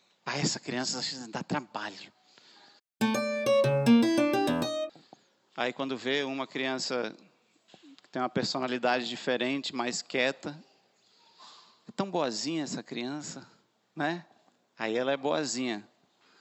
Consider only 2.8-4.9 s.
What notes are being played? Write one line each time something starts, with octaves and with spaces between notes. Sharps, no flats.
A3
D5
C#5
C#3
A#3
E4
D4
G4
E2
D#5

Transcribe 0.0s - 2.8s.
Ah, essa criança dá trabalho.